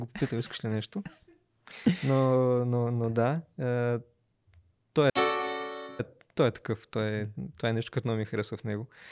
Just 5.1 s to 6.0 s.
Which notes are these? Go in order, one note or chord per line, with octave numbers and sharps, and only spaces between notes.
C#4 F#4 A4 D5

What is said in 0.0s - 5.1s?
го попитал, искаш ли нещо? Но, но, но да, той,